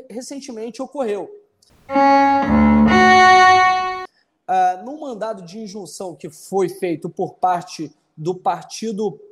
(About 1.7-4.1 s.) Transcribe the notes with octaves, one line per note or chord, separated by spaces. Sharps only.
C#4
D2
F#4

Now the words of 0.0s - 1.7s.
recentemente ocorreu.